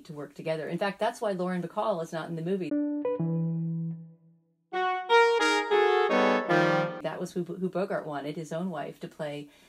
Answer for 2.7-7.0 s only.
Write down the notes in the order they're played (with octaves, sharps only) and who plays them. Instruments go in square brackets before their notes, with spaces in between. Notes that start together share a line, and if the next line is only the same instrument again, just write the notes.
[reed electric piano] D4
B4
E3
[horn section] F#4
A#4
D#4 G#4 A#4
F#4 G#4 A4
G3 B3 D#4 G#4 A4 C#5
D#3 F3 G3